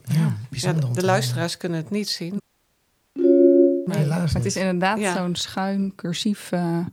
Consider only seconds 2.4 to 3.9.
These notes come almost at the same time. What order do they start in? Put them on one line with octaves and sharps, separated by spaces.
C#4 F4 F#4 C#5